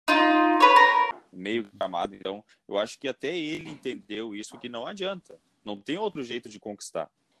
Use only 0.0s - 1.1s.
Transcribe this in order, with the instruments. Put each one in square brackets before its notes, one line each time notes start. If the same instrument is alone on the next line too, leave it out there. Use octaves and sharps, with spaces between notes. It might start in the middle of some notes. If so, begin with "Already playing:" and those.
[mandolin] D#4 F4
B4 C#5
A#4